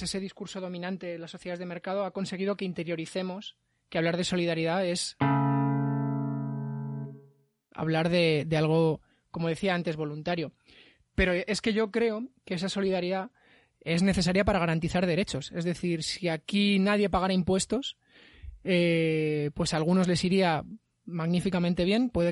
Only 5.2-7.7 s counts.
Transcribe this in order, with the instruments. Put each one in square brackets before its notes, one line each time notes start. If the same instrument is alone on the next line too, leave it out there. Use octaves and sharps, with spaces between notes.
[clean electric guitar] C#3 A3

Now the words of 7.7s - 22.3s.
hablar de, de algo, como decía antes, voluntario. Pero es que yo creo que esa solidaridad es necesaria para garantizar derechos. Es decir, si aquí nadie pagara impuestos, eh, pues a algunos les iría magníficamente bien, puede